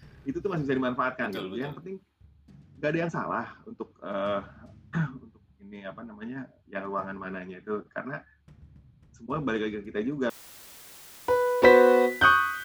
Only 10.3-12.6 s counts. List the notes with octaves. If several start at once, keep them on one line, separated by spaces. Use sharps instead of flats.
B4
B3 F#4 B4 C5 B6
C#6 D#6 F#6 G6